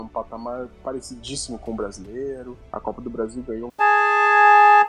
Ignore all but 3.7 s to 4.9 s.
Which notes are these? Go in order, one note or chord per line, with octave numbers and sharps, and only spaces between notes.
G#4 G#5 A5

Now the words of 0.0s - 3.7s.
num patamar parecidíssimo com o brasileiro, a Copa do Brasil ganhou